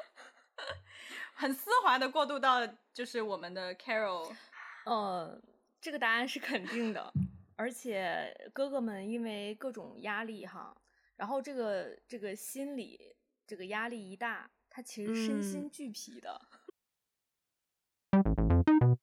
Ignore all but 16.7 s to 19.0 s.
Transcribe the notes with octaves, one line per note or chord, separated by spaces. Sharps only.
G3
A1
A1
F2
D#4
B2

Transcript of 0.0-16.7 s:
很丝滑的过渡到就是我们的 Carol。呃，这个答案是肯定的，而且哥哥们因为各种压力哈，然后这个这个心理这个压力一大，他其实身心俱疲的。